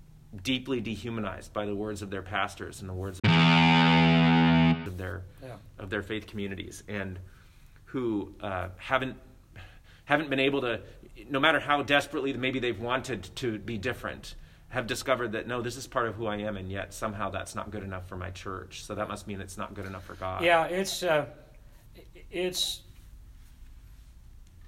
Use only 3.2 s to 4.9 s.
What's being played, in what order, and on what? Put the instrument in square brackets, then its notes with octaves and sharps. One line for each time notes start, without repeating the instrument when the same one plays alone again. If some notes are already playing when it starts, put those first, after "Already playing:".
[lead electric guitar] E2 G#2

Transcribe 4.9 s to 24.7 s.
of their Yeah. of their faith communities, and who uh, haven't haven't been able to, no matter how desperately maybe they've wanted to be different, have discovered that no, this is part of who I am, and yet somehow that's not good enough for my church. So that must mean it's not good enough for God. Yeah, it's uh, it's